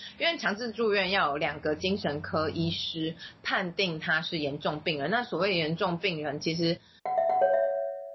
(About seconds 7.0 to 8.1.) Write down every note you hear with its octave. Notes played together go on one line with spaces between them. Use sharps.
F#5
E5
F#5
C#5
E5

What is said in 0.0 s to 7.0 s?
因为强制住院要有两个精神科医师判定他是严重病人。那所谓严重病人，其实